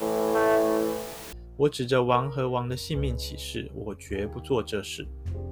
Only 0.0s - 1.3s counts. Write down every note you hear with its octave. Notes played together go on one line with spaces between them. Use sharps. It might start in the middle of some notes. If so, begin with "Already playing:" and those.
Already playing: A2 E3
A3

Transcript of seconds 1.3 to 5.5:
我指着王和王的性命起誓，我绝不做这事。